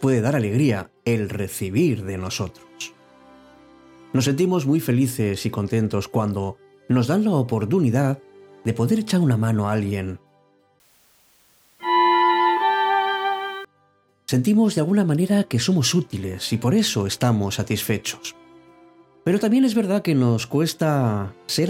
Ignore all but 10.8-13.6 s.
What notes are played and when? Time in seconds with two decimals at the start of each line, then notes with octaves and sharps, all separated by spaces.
11.84 F4 A5 B5
12.60 G4 G5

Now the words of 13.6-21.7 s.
Sentimos de alguna manera que somos útiles y por eso estamos satisfechos. Pero también es verdad que nos cuesta ser